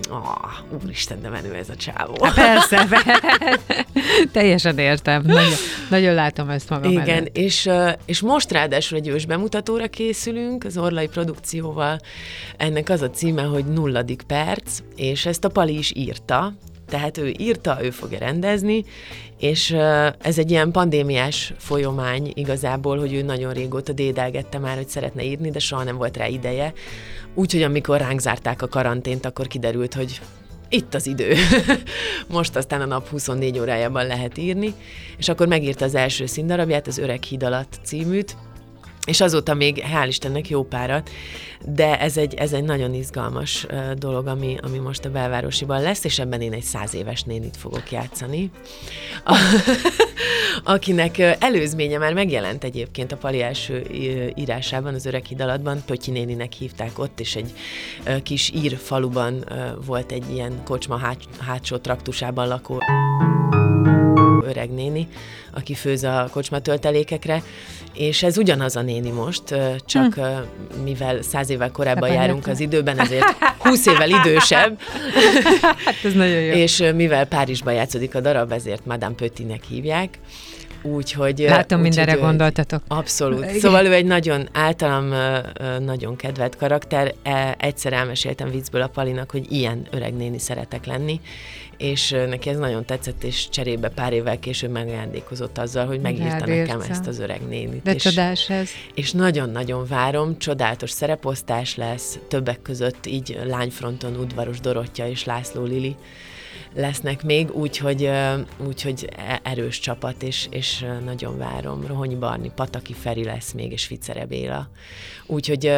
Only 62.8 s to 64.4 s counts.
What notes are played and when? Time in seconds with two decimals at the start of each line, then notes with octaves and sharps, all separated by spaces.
62.81 A5
62.88 C#3 B5
63.20 E3 A3 C#4
63.52 G#2 D#6
63.85 D#3 G#3
64.17 A2 C#6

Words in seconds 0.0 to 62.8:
ah, úristen, de menő ez a csávó. Há, persze, teljesen értem. Nagyon, nagyon látom ezt magam Igen, előtt. és, és most ráadásul egy ős bemutatóra készülünk, az Orlai produkcióval. Ennek az a címe, hogy nulladik perc, és ezt a Pali is írta, tehát ő írta, ő fogja rendezni, és ez egy ilyen pandémiás folyomány igazából, hogy ő nagyon régóta dédelgette már, hogy szeretne írni, de soha nem volt rá ideje. Úgyhogy amikor ránk zárták a karantént, akkor kiderült, hogy itt az idő. Most aztán a nap 24 órájában lehet írni, és akkor megírta az első színdarabját, az Öreg híd alatt címűt, és azóta még, hál' Istennek, jó párat, de ez egy, ez egy nagyon izgalmas dolog, ami, ami most a belvárosiban lesz, és ebben én egy száz éves nénit fogok játszani, a, akinek előzménye már megjelent egyébként a Pali első írásában, az Öreg Hidalatban, Pötyi néninek hívták ott, és egy kis ír faluban volt egy ilyen kocsma hát, hátsó traktusában lakó